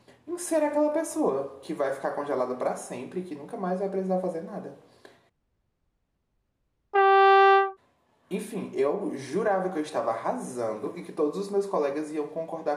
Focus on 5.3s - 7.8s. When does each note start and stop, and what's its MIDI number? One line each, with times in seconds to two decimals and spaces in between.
6.95 7.66 67